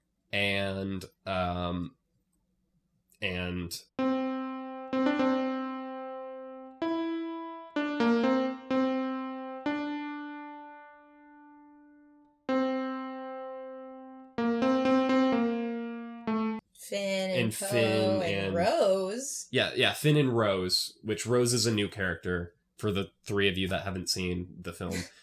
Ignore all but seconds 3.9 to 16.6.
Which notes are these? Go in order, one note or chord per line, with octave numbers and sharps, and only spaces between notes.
C4
C4
D4
C4
E4
D4
A#3
C4
C4
D4
C4
A#3
C4
C4
C4
A#3
A3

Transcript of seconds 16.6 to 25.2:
finn and, and Finn and, and- rose Yeah, yeah, Finn and Rose, which Rose is a new character for the three of you that haven't seen the film.